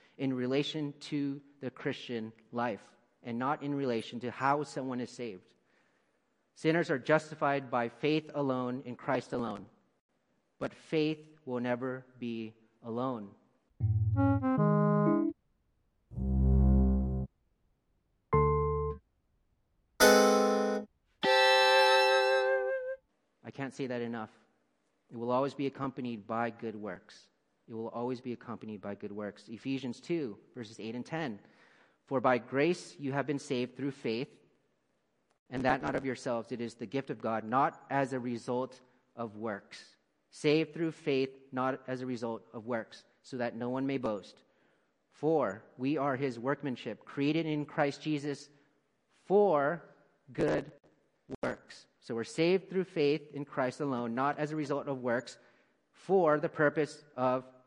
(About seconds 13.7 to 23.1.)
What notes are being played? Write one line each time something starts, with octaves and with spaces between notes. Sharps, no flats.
F#2 A2
C#4
C4
D#3 G#3
D4 E4
C2
D2 A4 C6
G#3 C4 A4 B4 F#5 G#5
G4 C5 A5 E6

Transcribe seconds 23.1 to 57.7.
I can't say that enough. It will always be accompanied by good works. It will always be accompanied by good works. Ephesians 2, verses 8 and 10. For by grace you have been saved through faith, and that not of yourselves. It is the gift of God, not as a result of works. Saved through faith, not as a result of works, so that no one may boast. For we are his workmanship, created in Christ Jesus for good works. So we're saved through faith in Christ alone, not as a result of works, for the purpose of